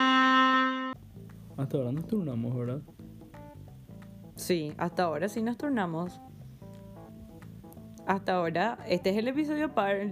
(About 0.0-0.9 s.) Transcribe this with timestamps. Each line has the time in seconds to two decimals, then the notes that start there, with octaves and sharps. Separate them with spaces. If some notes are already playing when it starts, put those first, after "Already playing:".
Already playing: C4